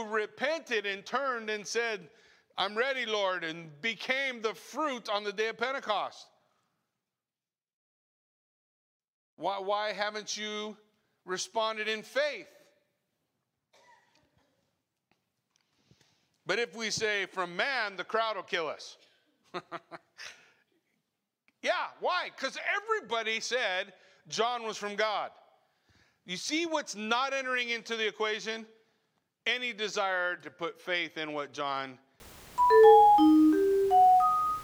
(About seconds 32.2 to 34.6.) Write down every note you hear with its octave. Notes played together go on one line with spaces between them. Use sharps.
B5
A4
G#5
D#4
G4
F#5
D#6